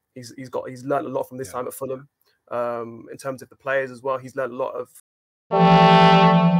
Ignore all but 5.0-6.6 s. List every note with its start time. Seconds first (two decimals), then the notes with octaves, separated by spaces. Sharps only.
5.53 E3 F3 G3 A3